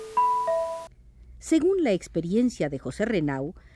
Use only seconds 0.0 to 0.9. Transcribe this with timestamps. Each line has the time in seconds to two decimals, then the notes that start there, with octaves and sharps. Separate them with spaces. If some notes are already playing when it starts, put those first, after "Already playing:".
Already playing: A4
0.17 B5
0.47 E5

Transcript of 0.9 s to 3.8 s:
Según la experiencia de José Renau,